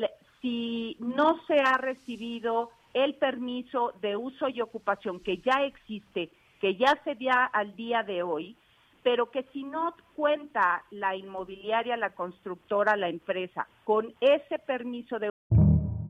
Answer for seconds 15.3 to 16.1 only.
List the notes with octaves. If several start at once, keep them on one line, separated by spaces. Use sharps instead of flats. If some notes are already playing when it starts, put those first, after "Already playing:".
E2 A2 D#3 G3